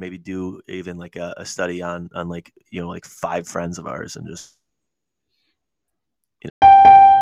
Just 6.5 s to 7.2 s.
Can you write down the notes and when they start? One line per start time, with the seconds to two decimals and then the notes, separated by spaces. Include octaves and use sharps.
6.62 G5
6.85 G5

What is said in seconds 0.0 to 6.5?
maybe do even like a, a study on on like you know like five friends of ours and just you